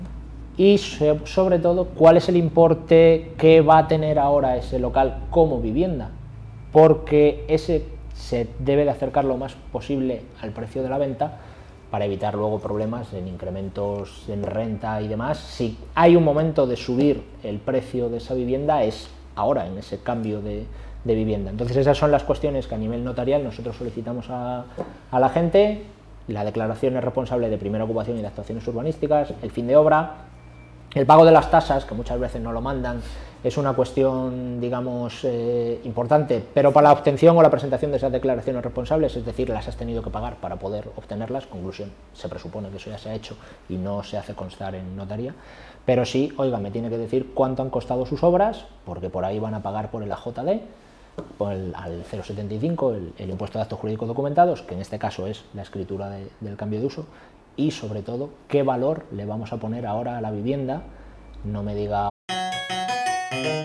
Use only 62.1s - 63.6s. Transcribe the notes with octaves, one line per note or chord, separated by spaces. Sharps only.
F#3
C#5
F#3
B3
F#4
C3
D#3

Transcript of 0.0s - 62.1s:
y sobre todo cuál es el importe que va a tener ahora ese local como vivienda, porque ese se debe de acercar lo más posible al precio de la venta para evitar luego problemas en incrementos en renta y demás. Si hay un momento de subir el precio de esa vivienda es ahora, en ese cambio de, vivienda. Entonces esas son las cuestiones que a nivel notarial nosotros solicitamos a, a la gente, la declaración es responsable de primera ocupación y de actuaciones urbanísticas, el fin de obra, el pago de las tasas, que muchas veces no lo mandan, es una cuestión, digamos, eh, importante, pero para la obtención o la presentación de esas declaraciones responsables, es decir, las has tenido que pagar para poder obtenerlas, conclusión, se presupone que eso ya se ha hecho y no se hace constar en notaría, pero sí, oiga, me tiene que decir cuánto han costado sus obras, porque por ahí van a pagar por el AJD, al 0,75 el, impuesto de actos jurídicos documentados, que en este caso es la escritura del cambio de uso, y sobre todo qué valor le vamos a poner ahora a la vivienda no me diga